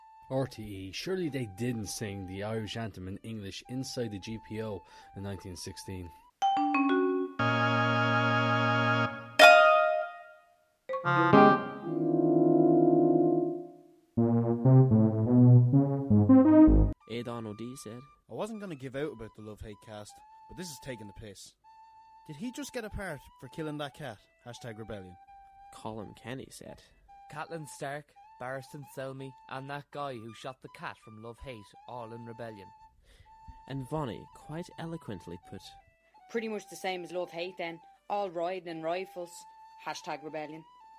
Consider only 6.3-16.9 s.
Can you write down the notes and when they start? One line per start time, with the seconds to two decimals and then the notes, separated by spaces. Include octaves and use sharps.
6.42 G5
6.57 D4
6.74 C#4
6.89 F#4
7.39 A#2 C#4 D#5 G#5 F6
9.39 D#5 F5 D#6
10.89 C5 C#6
11.05 C#3 F3
11.16 E4 B4
11.33 D#3 G#3 B3 C#4 G4 G5
11.85 D#3 E3 C4 D4 E4 F4
14.17 A#2
14.65 C3
14.91 A2
15.26 B2
15.73 C#3
16.10 G#2
16.29 C4
16.45 D#4
16.68 G#1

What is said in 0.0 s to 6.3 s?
RTE, surely they didn't sing the Irish anthem in English inside the GPO in 1916.